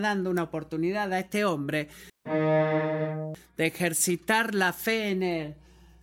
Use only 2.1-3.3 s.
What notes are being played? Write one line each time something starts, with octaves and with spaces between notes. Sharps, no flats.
D#3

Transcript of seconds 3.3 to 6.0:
de ejercitar la fe en él,